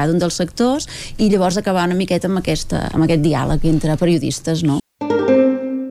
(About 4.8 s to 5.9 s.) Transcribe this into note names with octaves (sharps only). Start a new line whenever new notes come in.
D4
A#4
G4
C4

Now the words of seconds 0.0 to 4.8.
a cada un dels sectors i llavors acabar una miqueta amb, aquesta, amb aquest diàleg entre periodistes, no?